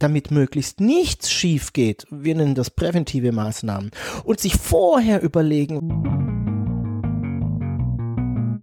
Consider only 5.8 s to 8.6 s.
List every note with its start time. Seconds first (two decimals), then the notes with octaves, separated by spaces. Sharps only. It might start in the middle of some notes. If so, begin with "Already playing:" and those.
Already playing: E3
5.90 G#1
6.05 C#4
6.08 F#2 C#3 B3
6.19 A#3
6.27 A#1 G#3
6.47 G#2 A#3
6.66 A#1
6.84 G#2
7.03 G#1 A#3
7.23 F#2 C#3
7.41 G#1
7.60 F#2 C#3
7.79 B1
7.99 A#2
8.17 B1 B3
8.36 A#2 G#3